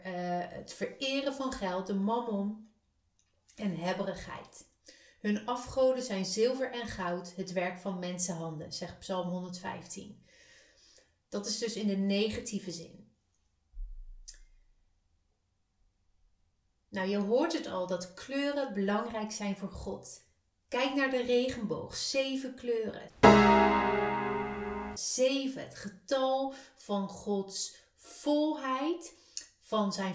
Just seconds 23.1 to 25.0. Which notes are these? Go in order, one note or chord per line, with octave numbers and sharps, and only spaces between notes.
C2 G#3 G#4 E5 A#5